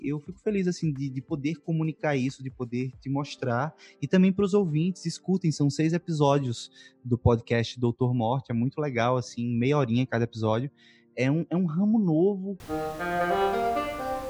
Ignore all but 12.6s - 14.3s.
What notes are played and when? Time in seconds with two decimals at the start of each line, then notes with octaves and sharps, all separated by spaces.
12.69 D#3
12.99 F3
13.21 F3
13.30 G3
13.53 A#3
13.76 D4
13.99 C4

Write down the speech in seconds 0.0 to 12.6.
eu fico feliz assim de, de poder comunicar isso, de poder te mostrar e também para os ouvintes escutem. São seis episódios do podcast Doutor Morte, é muito legal assim, meia horinha cada episódio é um, é um ramo novo